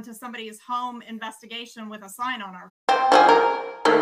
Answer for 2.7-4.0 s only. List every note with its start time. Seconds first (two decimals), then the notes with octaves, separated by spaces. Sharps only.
2.89 C4
3.12 F3 C4 G#4
3.29 A#4
3.85 D#3 A3 A#3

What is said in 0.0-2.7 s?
to somebody's home investigation with a sign on our